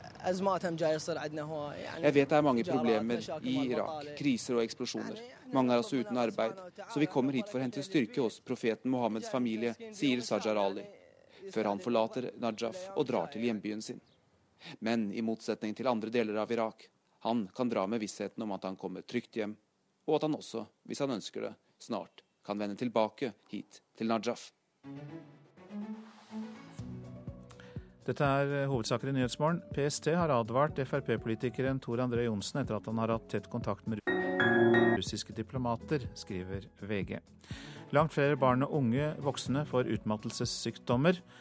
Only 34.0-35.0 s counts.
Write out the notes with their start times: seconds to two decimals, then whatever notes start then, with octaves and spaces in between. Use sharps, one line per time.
34.07 F#3 A#6
34.23 C#4
34.40 A#2 G#6
34.56 A#2
34.73 F#3 A#6